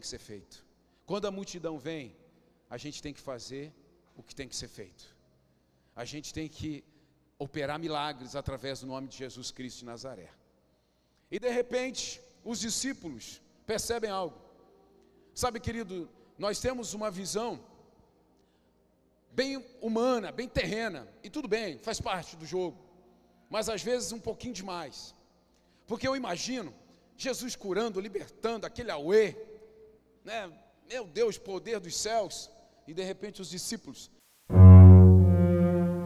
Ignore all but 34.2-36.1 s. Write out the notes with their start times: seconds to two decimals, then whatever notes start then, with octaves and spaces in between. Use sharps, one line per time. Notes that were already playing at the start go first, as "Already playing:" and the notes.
34.52 F#2
35.18 F3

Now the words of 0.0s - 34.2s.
que ser feito. Quando a multidão vem, a gente tem que fazer o que tem que ser feito. A gente tem que operar milagres através do nome de Jesus Cristo de Nazaré. E de repente, os discípulos percebem algo. Sabe, querido, nós temos uma visão bem humana, bem terrena, e tudo bem, faz parte do jogo, mas às vezes um pouquinho demais. Porque eu imagino Jesus curando, libertando, aquele auê, né? Meu Deus, poder dos céus. E de repente os discípulos,